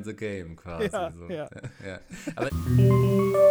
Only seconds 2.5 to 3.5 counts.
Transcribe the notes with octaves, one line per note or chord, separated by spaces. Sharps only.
E2
B2
G3
C6
G3
C#6
D5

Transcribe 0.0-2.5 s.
the game, quasi. Ja, so. ja. ja. Aber